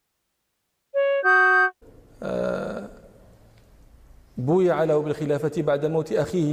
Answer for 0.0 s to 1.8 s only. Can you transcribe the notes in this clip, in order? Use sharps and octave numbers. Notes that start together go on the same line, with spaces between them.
C#5
F#4 D#6 G6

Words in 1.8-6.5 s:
آه، بويع له بالخلافة بعد موت أخيه